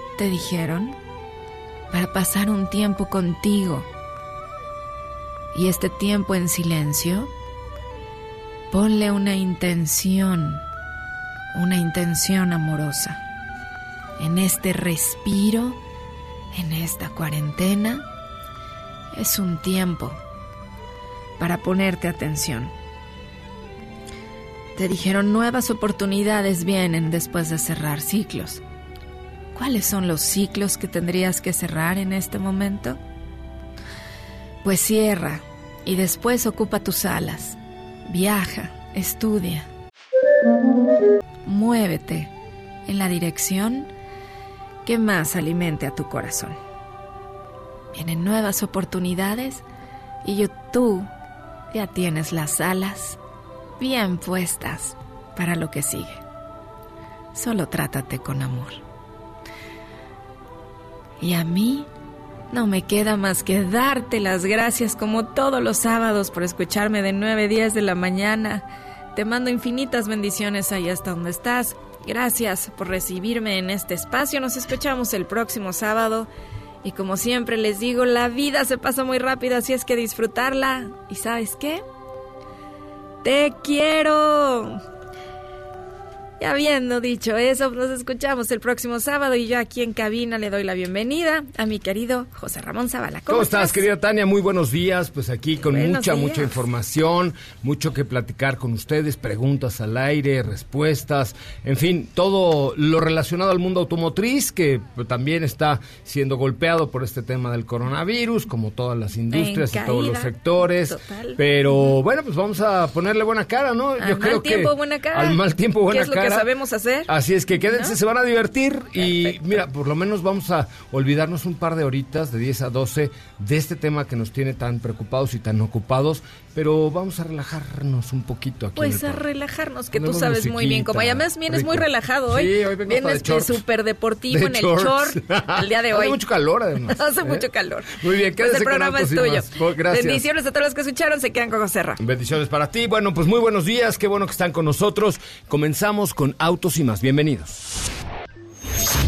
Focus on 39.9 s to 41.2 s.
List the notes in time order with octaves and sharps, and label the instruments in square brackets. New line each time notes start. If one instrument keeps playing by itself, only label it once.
[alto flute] C5
D5
A#3
C4
B3
D#5
G#4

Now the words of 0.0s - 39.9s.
te dijeron, para pasar un tiempo contigo. Y este tiempo en silencio Ponle una intención, una intención amorosa. En este respiro, en esta cuarentena, es un tiempo para ponerte atención. Te dijeron nuevas oportunidades vienen después de cerrar ciclos. ¿Cuáles son los ciclos que tendrías que cerrar en este momento? Pues cierra y después ocupa tus alas Viaja, estudia,